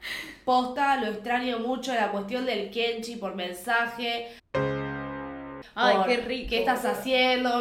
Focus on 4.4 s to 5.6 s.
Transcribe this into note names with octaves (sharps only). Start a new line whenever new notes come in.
C#2 C#3 G#3 C5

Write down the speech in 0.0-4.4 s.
posta, lo extraño mucho, la cuestión del Kenchi por mensaje.